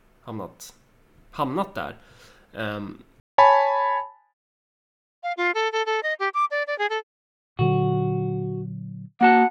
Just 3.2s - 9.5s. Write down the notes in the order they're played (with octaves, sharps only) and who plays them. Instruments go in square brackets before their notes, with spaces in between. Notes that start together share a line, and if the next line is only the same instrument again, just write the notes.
[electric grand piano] C#5 G#5 A5 B5
[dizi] F5
F4
A4
A4
A4
D#5
G4
D6
D5
D5
G#4
A4
[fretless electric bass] A#2 D3 F#3 [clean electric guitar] F#4
[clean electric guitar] A#3 F#4 A5 [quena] F#5